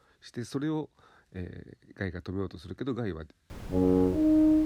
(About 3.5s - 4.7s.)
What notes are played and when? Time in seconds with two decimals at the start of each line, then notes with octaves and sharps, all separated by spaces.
3.71 F#2
4.13 D#4